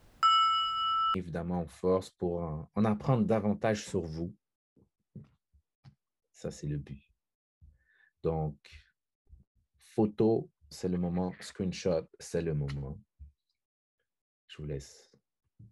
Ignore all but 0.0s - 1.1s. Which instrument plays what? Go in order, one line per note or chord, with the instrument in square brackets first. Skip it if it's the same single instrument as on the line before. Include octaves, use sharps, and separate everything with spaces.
[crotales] E6